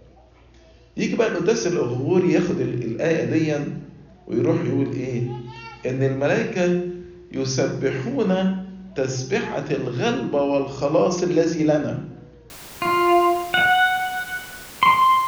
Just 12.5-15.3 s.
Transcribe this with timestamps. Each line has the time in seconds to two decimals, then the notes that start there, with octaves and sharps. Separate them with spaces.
12.82 F4
13.54 F#5
14.83 C6